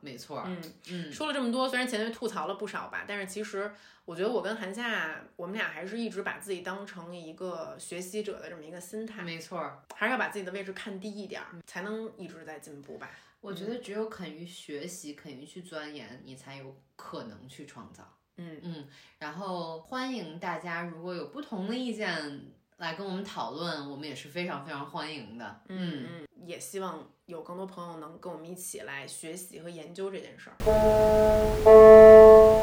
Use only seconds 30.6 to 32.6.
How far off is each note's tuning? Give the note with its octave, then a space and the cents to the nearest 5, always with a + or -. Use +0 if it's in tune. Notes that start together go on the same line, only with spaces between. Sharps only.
A3 -40
A3 -10